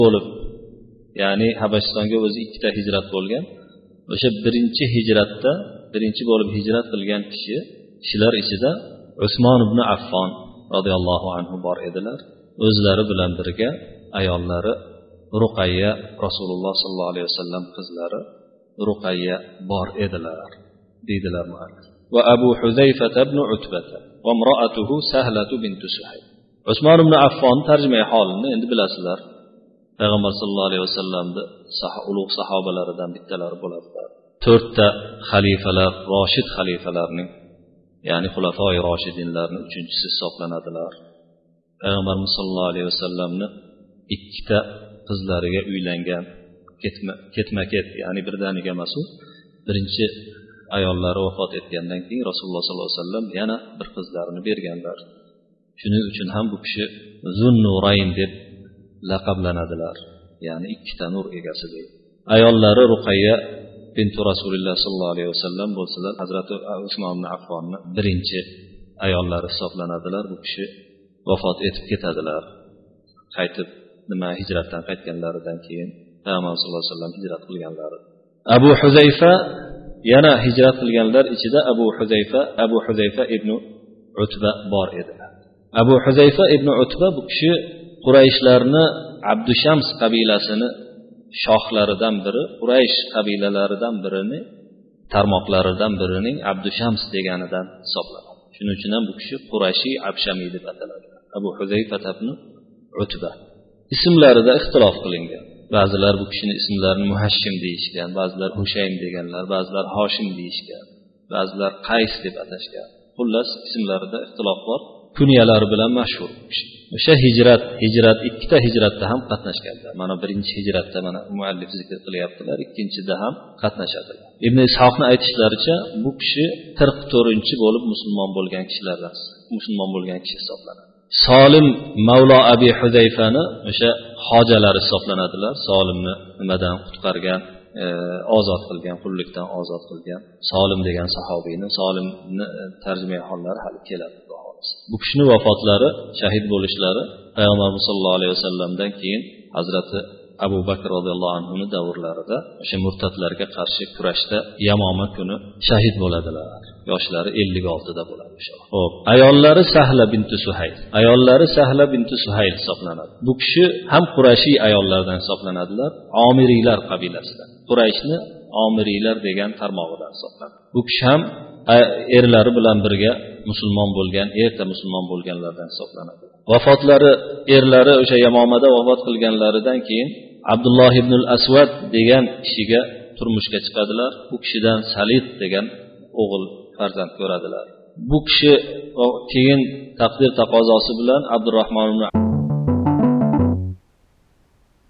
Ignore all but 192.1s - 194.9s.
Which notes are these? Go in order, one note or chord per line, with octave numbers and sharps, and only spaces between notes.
F#2 A3
D3
D3
F#2 B3
D3 D4
A3
D3 B3
D3 A3
D4
F#2 B3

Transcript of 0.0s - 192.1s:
bo'lib ya'ni habashistonga o'zi ikkita hijrat bo'lgan o'sha birinchi hijratda birinchi bo'lib hijrat qilgan kishi kishilar ichida usmon ibn affon roziyallohu anhu bor edilar o'zlari bilan birga ayollari ruqayya rasululloh sollallohu alayhi vasallam qizlari ruqayya bor edilar Deydilar va abu huzayfata ibn utbata va imroatuhu sahlatu bintu suhayb usmon ibn affon tarjimai holini endi bilasizlar. payg'ambar sallallohu alayhi vasallamni ulug' sahobalaridan bittalari bo'ladilar to'rtta xalifalar roshid xalifalarning ya'ni xulafoi roshidinlarni uchinchisi hisoblanadilar. Payg'ambarimiz sollallohu alayhi vasallamni ikkita qizlariga uylangan ketma ketma ket ya'ni birdaniga emasu birinchi ayollari vafot etgandan keyin rasululloh sollallohu alayhi vasallam yana bir qizlarini berganlar. Shuning uchun ham bu kishi zunnurayn deb laqablanadilar. Ya'ni ikkita nur egasi deydi ayollari ruqayya bintu rasululloh sollallohu alayhi vasallam bo'lsalar hazrati usmon ibn affonni birinchi ayollari hisoblanadilar bu kishi vafot etib ketadilar. Qaytib nima hijratdan qaytganlaridan keyin payg'ambar sallallohu alayhi vasallam hijrat qilganlari. Abu huzayfa yana hijrat qilganlar ichida abu huzayfa abu huzayfa ibn utba bor edi. Abu huzayfa ibn utba bu kishi qurayshlarni abdushams qabilasini shohlaridan biri quraysh qabilalaridan birini tarmoqlaridan birining abdushams deganidan hisoblanadi. Shuning uchun ham bu kishi qurashiy abshamiy deb ataladi. Abu huzayfa ibn utba. Ismlarida ixtilof qilingan. Ba'zilar bu kishini ismlarini muhashshim deyishgan ba'zilar hushaym deganlar ba'zilar hoshim deyishgan ba'zilar qays deb atashgan xullas ismlarida ixtilof bor. Kunyalari bilan mashhur o'sha hijrat hijrat ikkita hijratda ham qatnashganlar. Mana birinchi hijratda mana muallif zikr qilyaptilar ikkinchida ham qatnashadilar. Ibn ishoqni aytishlaricha bu kishi qirq to'rtinchi bo'lib musulmon bo'lgan kishilardan musulmon bo'lgan kishi hisoblanadi. Solim mavlo abi huzayfani o'sha hojalari hisoblanadilar. Solimni nimadan qutqargan e, ozod qilgan qullikdan ozod qilgan solim degan sahobiyni solimni e, tarjimai hollari hali keladi bu kishini vafotlari shahid bo'lishlari payg'ambarimiz sollallohu alayhi vasallamdan keyin hazrati abu bakr roziyallohu anhuni davrlarida o'sha murtadlarga qarshi kurashda yamoma kuni shahid bo'ladilar. Yoshlari ellik oltida bo'ladi ho'p ayollari sahla binti suhayl ayollari sahla binti suhayl hisoblanadi. Bu kishi ham qurashiy ayollardan hisoblanadilar omiriylar qabilasidan. Qurayshni omiriylar degan tarmog'idan hisoblanadi. Bu kishi ham erlari bilan birga musulmon bo'lgan erta musulmon bo'lganlardan hisoblanadi. Vafotlari erlari o'sha yamomada vafot qilganlaridan keyin abdulloh ibn asvad degan kishiga turmushga chiqadilar. U kishidan salid degan o'g'il farzand ko'radilar. Bu kishi keyin taqdir taqozosi bilan abdurahmon ibn